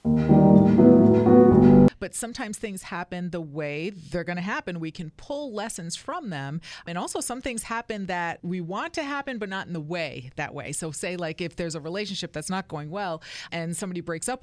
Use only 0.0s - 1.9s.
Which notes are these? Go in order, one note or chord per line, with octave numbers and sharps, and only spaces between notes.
D#2
D#3 G3
A2
F#3 B3 E4
A2
F#3 B3 F#4
G1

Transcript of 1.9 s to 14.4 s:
But sometimes things happen the way they're going to happen. We can pull lessons from them. And also, some things happen that we want to happen, but not in the way that way. So, say, like, if there's a relationship that's not going well and somebody breaks up